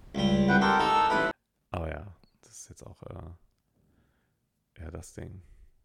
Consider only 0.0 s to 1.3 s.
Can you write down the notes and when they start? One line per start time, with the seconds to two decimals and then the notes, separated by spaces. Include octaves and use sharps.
0.15 C#2 G3
0.49 C2 B4 F#5 G5
0.61 C4 G4 A4 A#4
0.80 D#4 A4 E6
1.10 A1 E4 B4